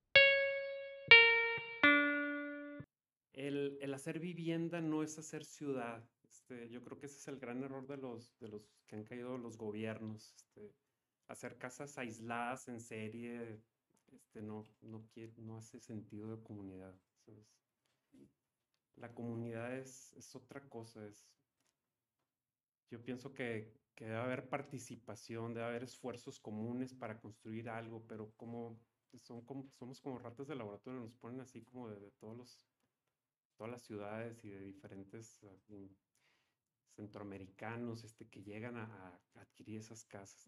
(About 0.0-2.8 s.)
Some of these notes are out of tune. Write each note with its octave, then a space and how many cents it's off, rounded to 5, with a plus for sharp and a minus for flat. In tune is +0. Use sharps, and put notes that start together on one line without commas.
C#5 -10
A#4 -15
D4 -25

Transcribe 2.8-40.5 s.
el, hacer vivienda no es hacer ciudad. Este, yo creo que ese es el gran error de los, que han caído los gobiernos. Este, hacer casas aisladas en serie este, no, no, hace sentido de comunidad. La comunidad es, otra cosa. Yo pienso que, debe haber participación, debe haber esfuerzos comunes para construir algo, pero como somos como ratas de laboratorio, nos ponen así como de todos los todas las ciudades y de diferentes ah, centroamericanos este, que llegan a, adquirir esas casas.